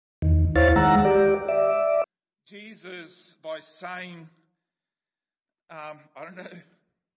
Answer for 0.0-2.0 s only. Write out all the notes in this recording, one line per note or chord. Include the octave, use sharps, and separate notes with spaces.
E2 D#3
D#2 E4 C5 C#5 F5 A6
D#3 G#3 F#5 A#5 E6
G4 D5
D5 E5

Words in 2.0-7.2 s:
Jesus by saying, um, I don't know,